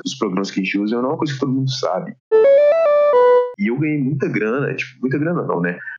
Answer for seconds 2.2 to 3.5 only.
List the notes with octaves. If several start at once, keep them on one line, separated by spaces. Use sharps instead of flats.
A4
C#5
D5
E5
D5
B4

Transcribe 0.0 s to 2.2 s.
dos programas que a gente usa não é uma coisa que todo mundo sabe.